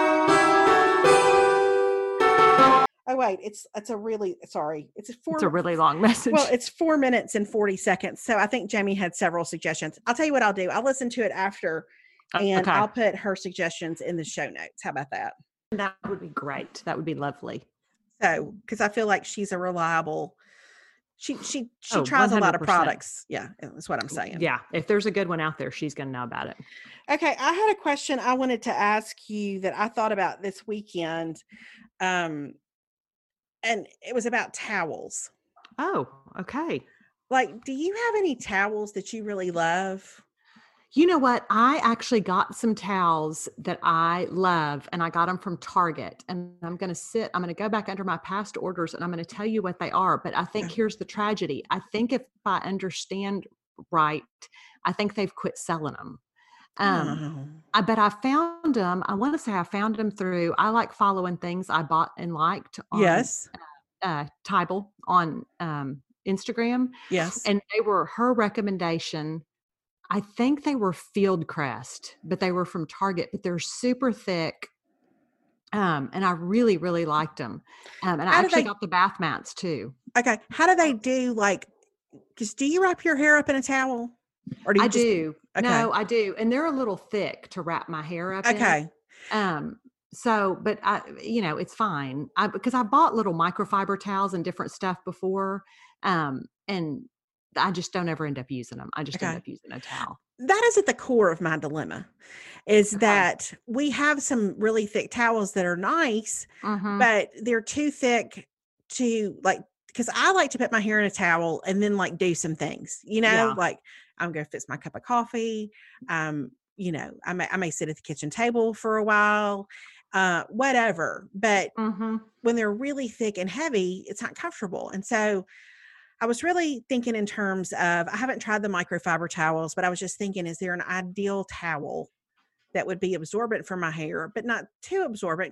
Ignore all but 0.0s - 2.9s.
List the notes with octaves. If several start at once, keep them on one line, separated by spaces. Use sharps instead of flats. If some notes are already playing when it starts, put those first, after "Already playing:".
Already playing: D#4 F#4
E4 G4
F#4 A4
G4 B4
F#4 A4
F#4 A4
A3 C4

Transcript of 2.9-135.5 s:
Oh, wait. It's it's a really sorry. It's a four It's a really long message. Well, it's four minutes and 40 seconds. So I think Jamie had several suggestions. I'll tell you what I'll do. I'll listen to it after Uh, and okay. I'll put her suggestions in the show notes. How about that? that would be great. That would be lovely. So, because I feel like she's a reliable. She she she Oh, tries a lot of products. Yeah, that's what I'm saying. Yeah, if there's a good one out there, she's going to know about it. Okay, I had a question I wanted to ask you that I thought about this weekend. Um and it was about towels. Oh, okay. Like, do you have any towels that you really love? You know what? I actually got some towels that I love and I got them from Target. And I'm going to sit, I'm going to go back under my past orders and I'm going to tell you what they are. But I think here's the tragedy. I think if I understand right, I think they've quit selling them. Um, Oh. I bet I found them. I want to say I found them through, I like following things I bought and liked on yes. uh, Tybal on um, Instagram Yes. and they were her recommendation. I think they were Fieldcrest, but they were from Target, but they're super thick. Um, and I really, really liked them. Um, and I How do actually they- got the bath mats too. okay. How do they do like because do you wrap your hair up in a towel? Or do you I just do. okay. No, I do. And they're a little thick to wrap my hair up. in. okay. Um, so, but I, you know, it's fine. I because I bought little microfiber towels and different stuff before. Um, and I just don't ever end up using them. I just Okay. end up using a towel. that is at the core of my dilemma is Okay. that we have some really thick towels that are nice Mhm. but they're too thick to like because i like to put my hair in a towel and then like do some things you know Yeah. like i'm gonna fix my cup of coffee um you know i may, I may sit at the kitchen table for a while uh whatever but Mhm. when they're really thick and heavy, it's not comfortable. And so I was really thinking in terms of I haven't tried the microfiber towels, but I was just thinking, is there an ideal towel that would be absorbent for my hair, but not too absorbent?